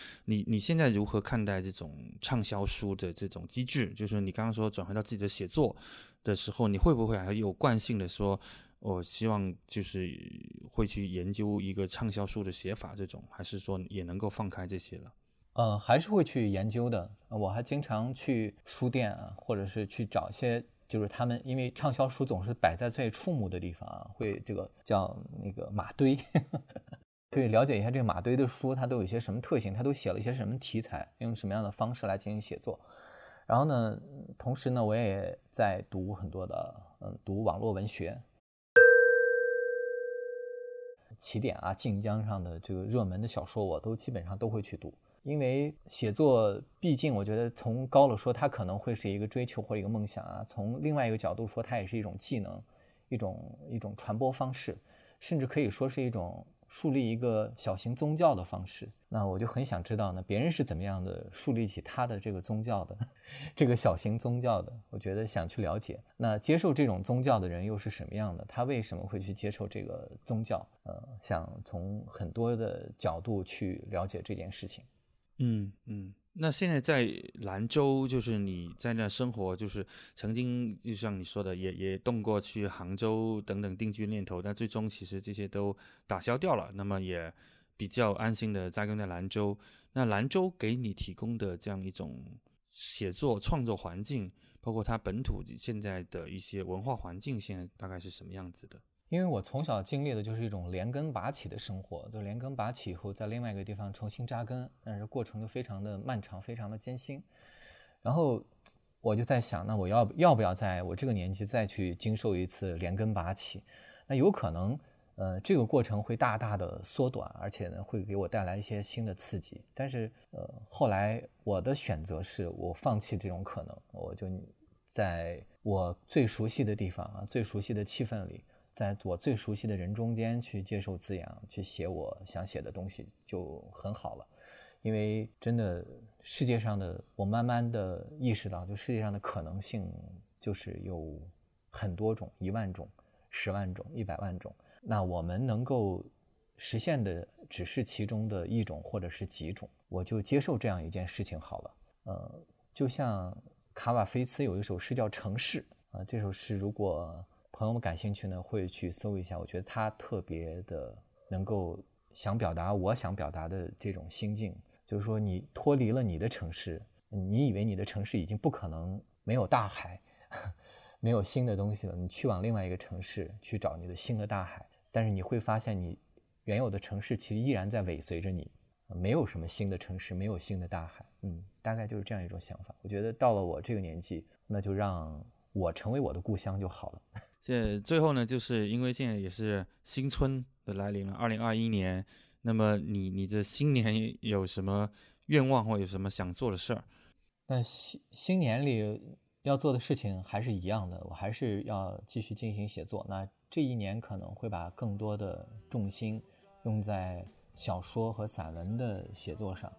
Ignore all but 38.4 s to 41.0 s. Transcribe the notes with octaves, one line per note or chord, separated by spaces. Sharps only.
A#4 B4 G6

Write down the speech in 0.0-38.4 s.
你你现在如何看待这种畅销书的这种机制？就是你刚刚说转回到自己的写作的时候，你会不会还有惯性的说，我希望就是会去研究一个畅销书的写法这种，还是说也能够放开这些了？呃，还是会去研究的。我还经常去书店啊，或者是去找一些。就是他们，因为畅销书总是摆在最触目的地方啊，会这个叫那个马堆，可以了解一下这个马堆的书，它都有一些什么特性，它都写了一些什么题材，用什么样的方式来进行写作。然后呢，同时呢，我也在读很多的，嗯，读网络文学，